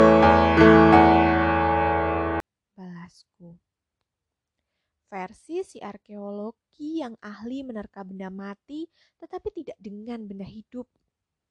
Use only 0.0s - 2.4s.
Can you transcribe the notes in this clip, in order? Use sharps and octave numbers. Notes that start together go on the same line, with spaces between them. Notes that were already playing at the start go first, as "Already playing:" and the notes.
Already playing: E2 E3 A3 B4 C#5
E2
E3 A3
E2 F#5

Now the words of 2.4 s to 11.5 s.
Balasku versi si arkeologi yang ahli menerka benda mati tetapi tidak dengan benda hidup.